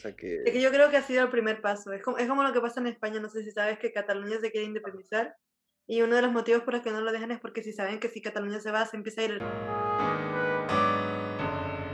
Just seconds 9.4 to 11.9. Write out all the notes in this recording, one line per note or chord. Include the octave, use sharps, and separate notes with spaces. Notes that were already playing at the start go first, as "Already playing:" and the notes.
Already playing: A#1 G#2 F#3 A#3 F4
G#4
D#2 D#3 G#3 B3 D4
B4
G#2 F#3 B3 D4 D5
F#1 F2 D3